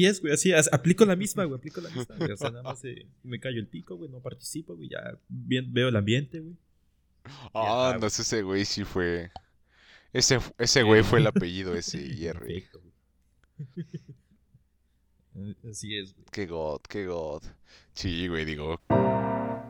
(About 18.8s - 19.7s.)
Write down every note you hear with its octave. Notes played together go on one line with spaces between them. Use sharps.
C2 A#2 G3 C4 A#5